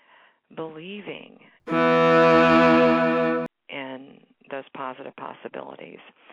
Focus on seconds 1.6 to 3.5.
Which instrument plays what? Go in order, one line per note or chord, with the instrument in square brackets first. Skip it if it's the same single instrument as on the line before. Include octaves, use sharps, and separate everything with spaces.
[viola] E3 B3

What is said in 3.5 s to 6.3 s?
in those positive possibilities.